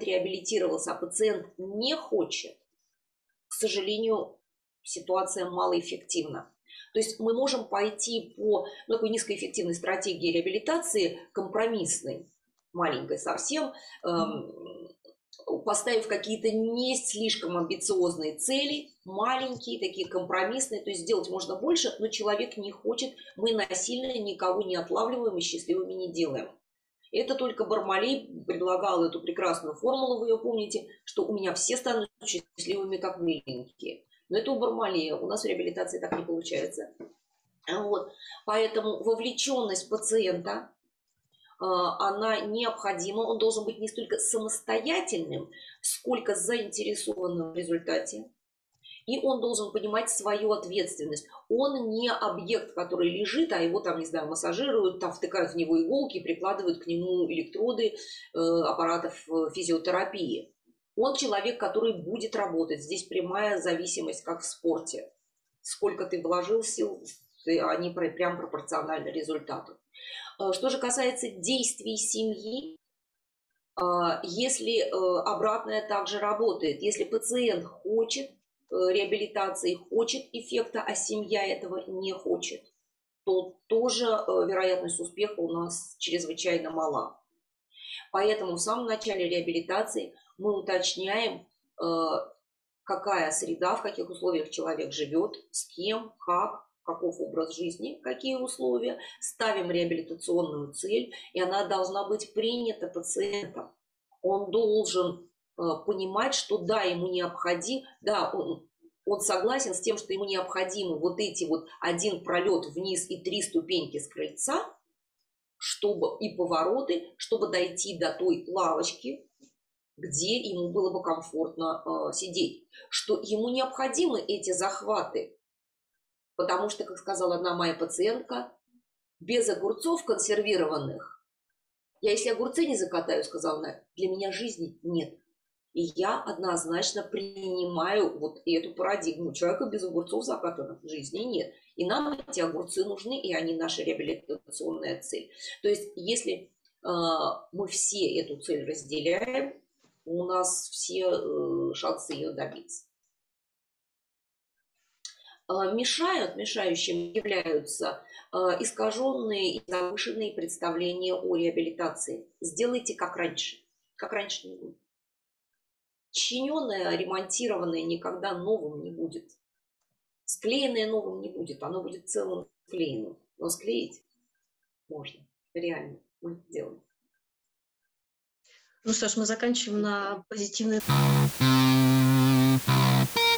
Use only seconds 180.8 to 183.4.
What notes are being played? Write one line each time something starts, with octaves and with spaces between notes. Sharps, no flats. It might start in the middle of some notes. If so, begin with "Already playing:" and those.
C#2
C3
C2
A#4